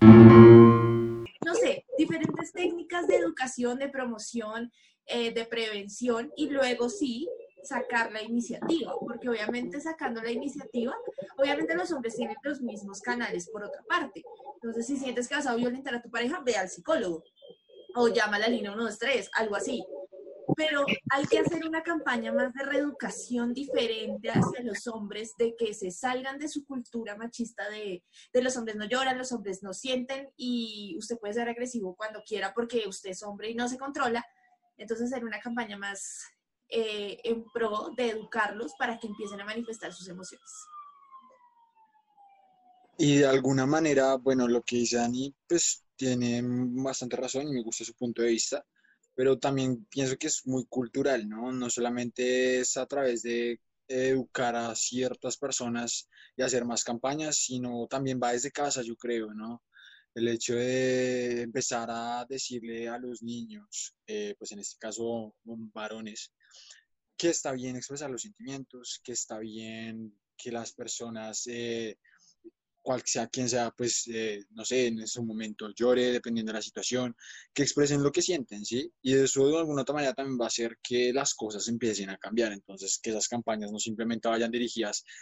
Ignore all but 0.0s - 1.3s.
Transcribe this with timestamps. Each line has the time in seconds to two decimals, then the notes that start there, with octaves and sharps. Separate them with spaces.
0.02 A2
0.07 A#2
0.19 A2
0.29 A#2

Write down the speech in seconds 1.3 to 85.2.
no sé, diferentes técnicas de educación, de promoción, eh, de prevención y luego sí sacar la iniciativa, porque obviamente sacando la iniciativa, obviamente los hombres tienen los mismos canales por otra parte. Entonces, si sientes que vas a violentar a tu pareja, ve al psicólogo o llama a la línea 123, algo así pero hay que hacer una campaña más de reeducación diferente hacia los hombres, de que se salgan de su cultura machista de, los hombres no lloran, los hombres no sienten y usted puede ser agresivo cuando quiera porque usted es hombre y no se controla. Entonces hacer una campaña más eh, en pro de educarlos para que empiecen a manifestar sus emociones. Y de alguna manera, bueno, lo que dice Dani, pues tiene bastante razón y me gusta su punto de vista pero también pienso que es muy cultural, ¿no? No solamente es a través de educar a ciertas personas y hacer más campañas, sino también va desde casa, yo creo, ¿no? El hecho de empezar a decirle a los niños, eh, pues en este caso varones, que está bien expresar los sentimientos, que está bien que las personas eh, cual sea quien sea, pues, eh, no sé, en ese momento llore, dependiendo de la situación, que expresen lo que sienten, ¿sí? Y eso de alguna otra manera también va a hacer que las cosas empiecen a cambiar, entonces que esas campañas no simplemente vayan dirigidas